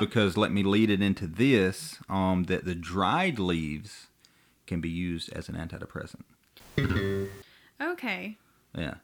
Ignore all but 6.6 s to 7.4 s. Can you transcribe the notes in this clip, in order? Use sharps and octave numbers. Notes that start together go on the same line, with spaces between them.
C#3
F#2
F2
G2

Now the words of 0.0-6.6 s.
Yes, because let me lead it into this: um, that the dried leaves can be used as an antidepressant.